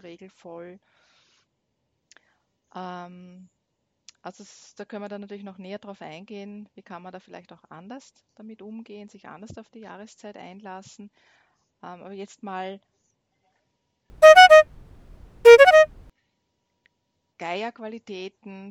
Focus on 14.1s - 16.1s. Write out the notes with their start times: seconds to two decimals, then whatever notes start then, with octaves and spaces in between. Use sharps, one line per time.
14.22 D#5
14.36 F#5
14.50 D#5
15.45 A#4
15.59 C#5
15.66 F#5
15.72 D#5